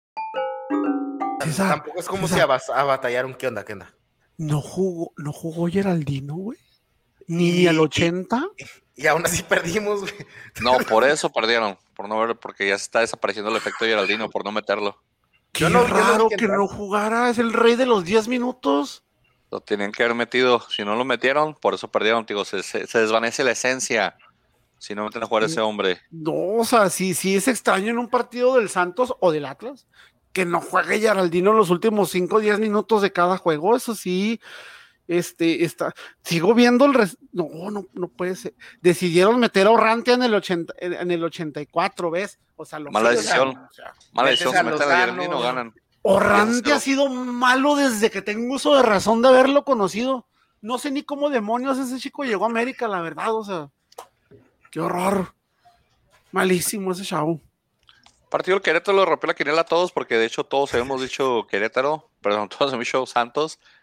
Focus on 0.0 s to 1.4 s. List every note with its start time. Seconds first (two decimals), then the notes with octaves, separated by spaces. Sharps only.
0.17 A5
0.34 A#4 C5 G#5
0.70 D4 E4 F4 G4 G#4 D#6
0.84 C#4 B4
1.20 E4 F#5 G5 D6